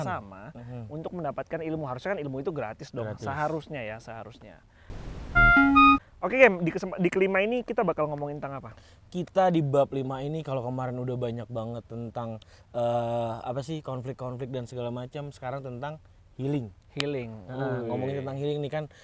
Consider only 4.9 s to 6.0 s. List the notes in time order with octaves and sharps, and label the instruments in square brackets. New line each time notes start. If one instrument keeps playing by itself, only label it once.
[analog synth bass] D#1 [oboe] F5
[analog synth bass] C#4
[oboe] D#6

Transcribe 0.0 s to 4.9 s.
sama Mhm. untuk mendapatkan ilmu. Harusnya kan ilmu itu gratis dong. Gratis. Seharusnya ya, seharusnya.